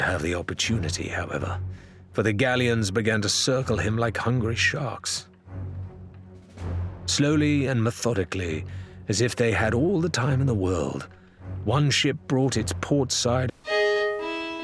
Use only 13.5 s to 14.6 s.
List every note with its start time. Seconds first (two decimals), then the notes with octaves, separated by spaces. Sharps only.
13.65 G#4 D#5
14.20 E4